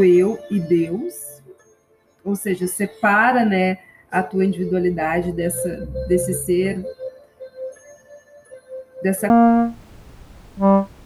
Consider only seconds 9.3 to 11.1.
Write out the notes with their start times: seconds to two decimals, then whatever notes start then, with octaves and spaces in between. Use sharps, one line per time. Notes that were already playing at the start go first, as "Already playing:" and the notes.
Already playing: A#3
10.59 G3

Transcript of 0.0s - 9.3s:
eu e Deus. Ou seja, separa, né, a tua individualidade dessa desse ser dessa